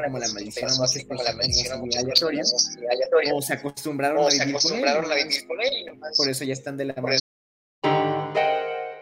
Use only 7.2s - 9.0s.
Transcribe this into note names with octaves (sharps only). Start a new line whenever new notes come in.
G#2 D3 D#3 G4 B4 A#5
G#4 A#4 C5 D#5 F#5 G5